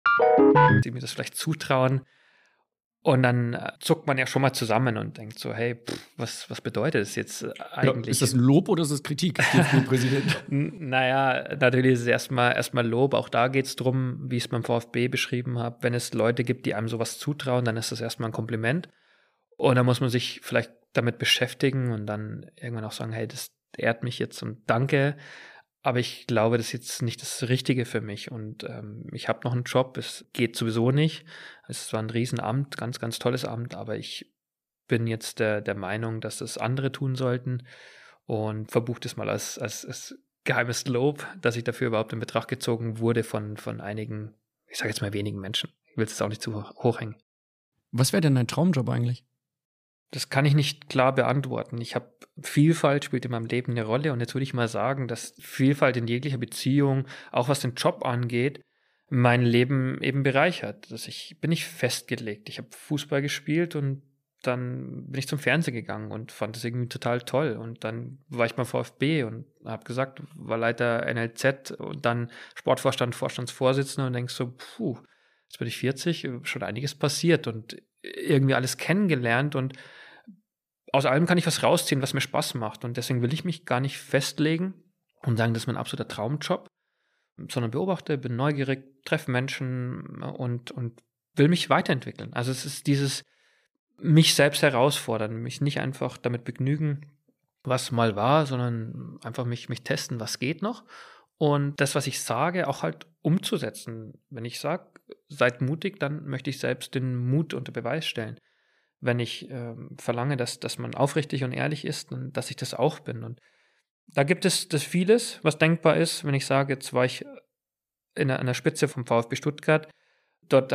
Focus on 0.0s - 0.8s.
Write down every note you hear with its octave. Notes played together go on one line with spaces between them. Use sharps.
D6 F6
A#4 B4 D#5 F#5
C#4 D#4 G#4
D3 B4 A5 B5 F#6
G#2 C3 G#6